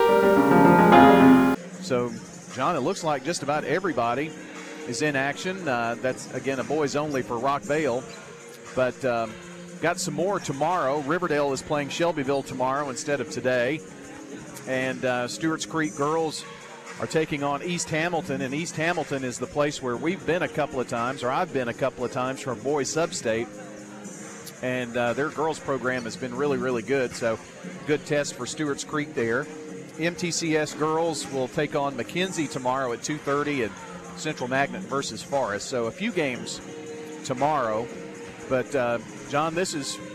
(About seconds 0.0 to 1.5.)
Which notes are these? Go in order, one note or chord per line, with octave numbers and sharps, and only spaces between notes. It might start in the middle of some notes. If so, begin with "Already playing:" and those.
Already playing: G4 A#4
G3
G3
C#3
F3
F3
G#3
F2 F4 G#4
G3
C3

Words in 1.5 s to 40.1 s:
So, John, it looks like just about everybody is in action. Uh, that's again a boys only for Rockvale, but um, got some more tomorrow. Riverdale is playing Shelbyville tomorrow instead of today, and uh, Stewart's Creek girls are taking on East Hamilton, and East Hamilton is the place where we've been a couple of times, or I've been a couple of times from boys sub-state, and uh, their girls program has been really, really good. So, good test for Stewart's Creek there. MTCS girls will take on McKenzie tomorrow at 2:30, and Central Magnet versus Forrest. So, a few games tomorrow, but uh, John, this is